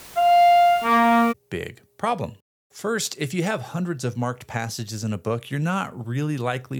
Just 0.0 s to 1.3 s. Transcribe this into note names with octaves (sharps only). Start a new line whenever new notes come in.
F5
A#3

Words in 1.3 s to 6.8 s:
big problem. First, if you have hundreds of marked passages in a book, you're not really likely